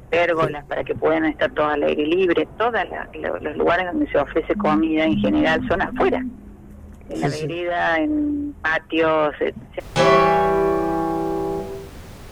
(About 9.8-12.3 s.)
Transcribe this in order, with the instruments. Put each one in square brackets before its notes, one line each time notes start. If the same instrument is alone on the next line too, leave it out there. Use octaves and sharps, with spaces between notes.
[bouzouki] E3 G3 C#5 E5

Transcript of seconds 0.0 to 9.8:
pérgolas para que puedan estar todos al aire libre, todos los lugares donde se ofrece comida en general son afuera. En la vereda, en patios, se,